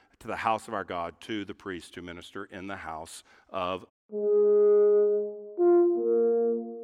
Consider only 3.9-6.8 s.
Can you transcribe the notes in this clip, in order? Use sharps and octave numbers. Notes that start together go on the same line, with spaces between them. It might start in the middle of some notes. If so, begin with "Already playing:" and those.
G#3
F4
A#3